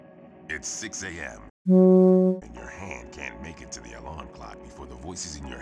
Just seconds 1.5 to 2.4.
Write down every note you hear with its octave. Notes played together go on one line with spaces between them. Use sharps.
F#3